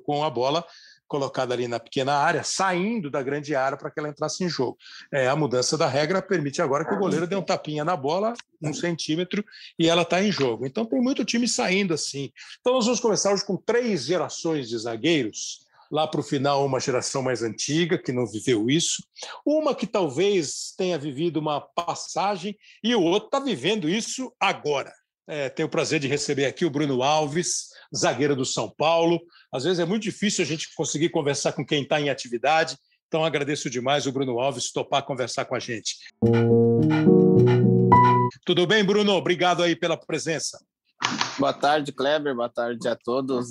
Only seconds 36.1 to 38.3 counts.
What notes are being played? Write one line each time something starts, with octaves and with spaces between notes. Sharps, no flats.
A#2
A#3
D#3
F#3 A#3
B2
F#3 A#3
B2 B5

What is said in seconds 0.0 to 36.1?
com a bola colocada ali na pequena área, saindo da grande área para que ela entrasse em jogo. É, a mudança da regra permite agora que o goleiro dê um tapinha na bola, um centímetro, e ela está em jogo. Então tem muito time saindo assim. Então nós vamos começar hoje com três gerações de zagueiros. Lá para o final, uma geração mais antiga, que não viveu isso. Uma que talvez tenha vivido uma passagem, e o outro está vivendo isso agora. É, tenho o prazer de receber aqui o Bruno Alves, zagueiro do São Paulo. Às vezes é muito difícil a gente conseguir conversar com quem está em atividade, então agradeço demais o Bruno Alves topar conversar com a gente.